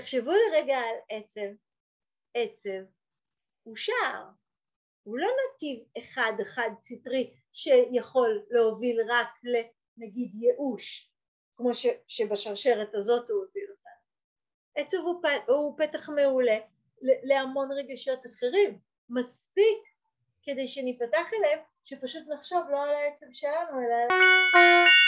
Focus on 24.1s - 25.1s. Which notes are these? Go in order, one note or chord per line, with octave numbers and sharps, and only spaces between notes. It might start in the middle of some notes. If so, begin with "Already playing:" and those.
Already playing: F#4
F#6 C#7 F#7
F4 F#6 A#6 C#7
F#6 A#6 C#7 F7